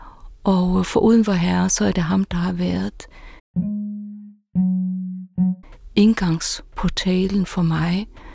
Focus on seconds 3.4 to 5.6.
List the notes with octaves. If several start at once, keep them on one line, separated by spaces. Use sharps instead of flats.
F#3
G#3
F#3
F#3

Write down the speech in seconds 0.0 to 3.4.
og øh, for uden for herre, så er det ham, der har været